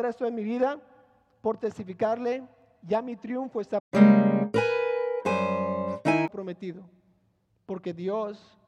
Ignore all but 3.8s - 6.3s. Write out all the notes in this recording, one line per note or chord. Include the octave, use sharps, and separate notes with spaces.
C#3 G3 G#3 A#3
A#4 B4 G#5
F#2 G3 C5 G#5
D#3 D#4 E4 E5 G#5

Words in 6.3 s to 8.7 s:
prometido. Porque Dios